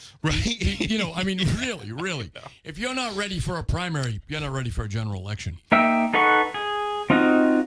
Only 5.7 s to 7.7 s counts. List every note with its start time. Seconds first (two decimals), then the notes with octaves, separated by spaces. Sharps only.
5.72 A#3 D#4 E5 G5 E6
6.14 D#4 A4 B4 F#5 C#6
6.54 G#4
7.10 C4 D#4 F4 F#4 D#5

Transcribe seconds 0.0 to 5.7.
right? you know, I mean, really, really. If you're not ready for a primary, you're not ready for a general election.